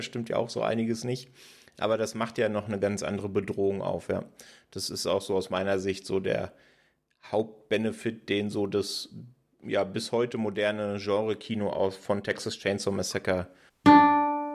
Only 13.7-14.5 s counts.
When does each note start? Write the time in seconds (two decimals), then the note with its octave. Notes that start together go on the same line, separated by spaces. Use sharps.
13.86 D4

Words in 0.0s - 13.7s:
stimmt ja auch so einiges nicht. Aber das macht ja noch eine ganz andere Bedrohung auf, ja. Das ist auch so aus meiner Sicht so der Hauptbenefit, den so das ja bis heute moderne Genre-Kino aus von Texas Chainsaw Massacre